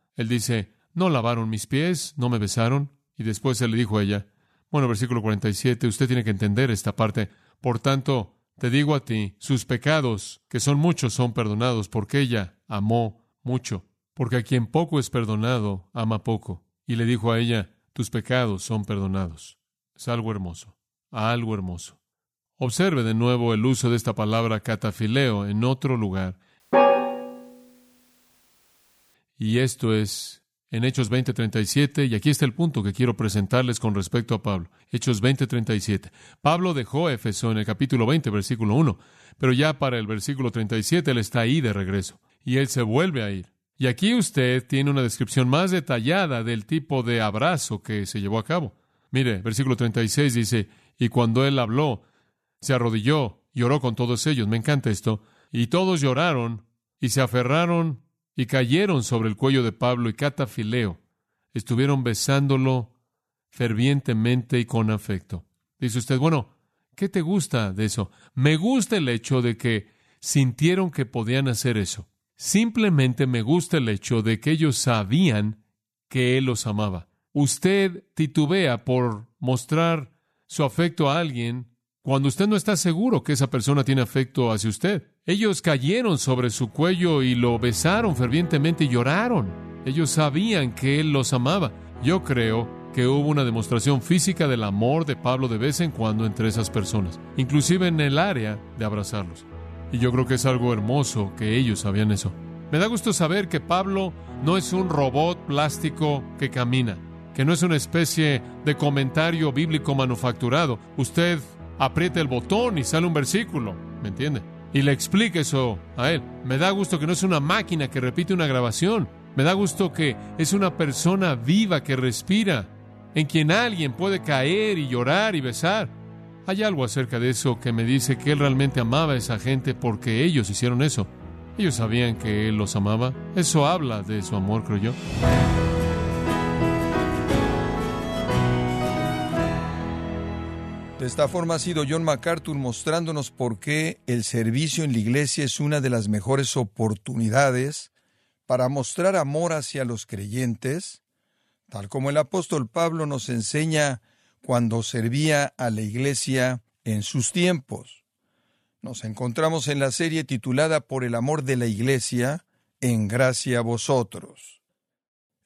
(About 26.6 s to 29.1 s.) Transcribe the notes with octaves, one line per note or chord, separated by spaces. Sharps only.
B3 G4 C#5 G#5 A#5